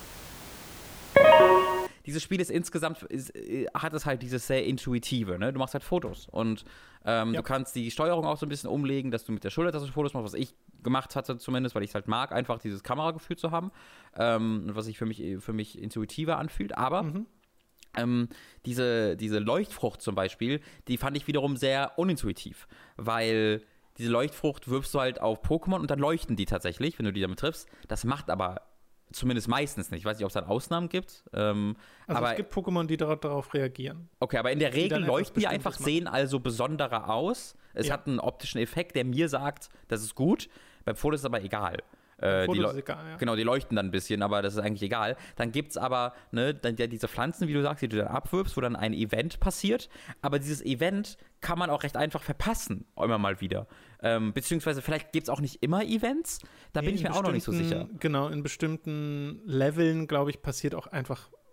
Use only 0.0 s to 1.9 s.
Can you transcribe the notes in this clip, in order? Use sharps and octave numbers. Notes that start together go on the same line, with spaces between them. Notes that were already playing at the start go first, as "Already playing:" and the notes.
C#5
D#5
A#5
F#4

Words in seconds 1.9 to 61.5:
dieses Spiel ist insgesamt, ist, äh, hat es halt dieses sehr intuitive, ne? Du machst halt Fotos und ähm, ja. du kannst die Steuerung auch so ein bisschen umlegen, dass du mit der Schultertaste Fotos machst, was ich gemacht hatte zumindest, weil ich es halt mag, einfach dieses Kameragefühl zu haben, ähm, was sich für mich, für mich intuitiver anfühlt, aber mhm. Ähm, diese, diese Leuchtfrucht zum Beispiel, die fand ich wiederum sehr unintuitiv, weil diese Leuchtfrucht wirfst du halt auf Pokémon und dann leuchten die tatsächlich, wenn du die damit triffst. Das macht aber Zumindest meistens nicht. Ich weiß nicht, ob es dann Ausnahmen gibt. Ähm, also aber, es gibt Pokémon, die darauf, reagieren. Okay, aber in der Regel leuchten die einfach, machen. sehen also besonderer aus. Es ja. hat einen optischen Effekt, der mir sagt, das ist gut. Beim Foto ist es aber egal. Äh, die egal, ja. Genau, die leuchten dann ein bisschen, aber das ist eigentlich egal. Dann gibt es aber ne, dann ja diese Pflanzen, wie du sagst, die du dann abwirbst, wo dann ein Event passiert. Aber dieses Event kann man auch recht einfach verpassen, immer mal wieder. Ähm, beziehungsweise vielleicht gibt es auch nicht immer Events. Da nee, bin ich mir auch noch nicht so sicher. Genau, in bestimmten Leveln, glaube ich, passiert auch einfach